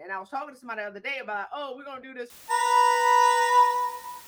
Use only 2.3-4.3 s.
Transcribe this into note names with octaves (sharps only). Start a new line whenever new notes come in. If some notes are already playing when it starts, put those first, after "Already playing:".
B4 A#5 B5